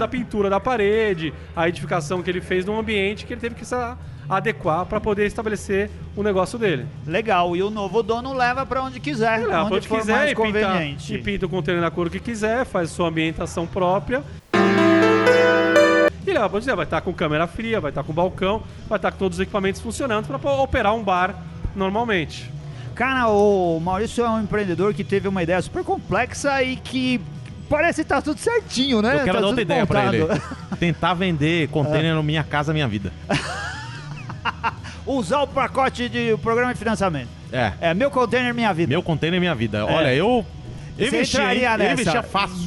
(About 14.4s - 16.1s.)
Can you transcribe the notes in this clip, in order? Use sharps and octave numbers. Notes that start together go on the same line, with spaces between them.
A2 G3 F4
E4
A4
B4
D5